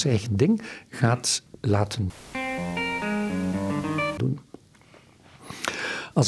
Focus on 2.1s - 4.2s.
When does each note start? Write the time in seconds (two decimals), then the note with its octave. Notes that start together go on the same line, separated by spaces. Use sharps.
2.35 C4
2.58 F2
2.77 A#4
3.02 G#3
3.30 F#2
3.54 G2
3.70 D3
3.84 D#3
3.98 D5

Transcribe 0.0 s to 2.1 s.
eigen ding gaat laten